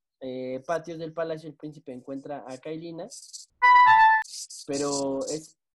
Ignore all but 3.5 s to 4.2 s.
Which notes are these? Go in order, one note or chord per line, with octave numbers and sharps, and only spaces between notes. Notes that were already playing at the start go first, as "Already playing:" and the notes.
B5
B5
A5
A5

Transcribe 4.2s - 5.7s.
pero es